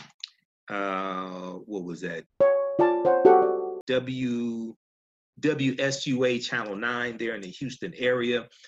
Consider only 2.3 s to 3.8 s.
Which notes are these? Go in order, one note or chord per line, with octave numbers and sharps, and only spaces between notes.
C#5
F4 D5 G#5 A5
C5 C#5 F#5
F#4 G4 A4 F#5
D5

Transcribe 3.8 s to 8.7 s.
W WSUA Channel 9 there in the Houston area.